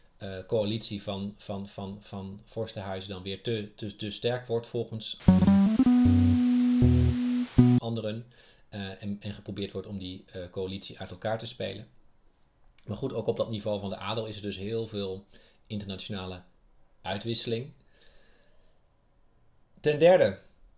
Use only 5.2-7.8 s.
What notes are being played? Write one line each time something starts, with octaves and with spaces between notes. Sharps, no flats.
F#2 F#3
F#3
G3
A3
C4
B3
F#2
E2 B2
B2 B3